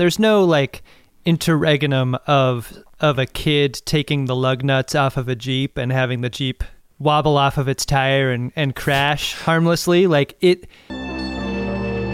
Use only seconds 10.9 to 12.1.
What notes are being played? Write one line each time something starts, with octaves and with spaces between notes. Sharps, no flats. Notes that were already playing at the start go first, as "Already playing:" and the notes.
Already playing: C2 A5
C2
A5
A#2
A#2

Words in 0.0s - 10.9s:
There's no like interregnum of of a kid taking the lug nuts off of a jeep and having the jeep wobble off of its tire and, and crash harmlessly. Like it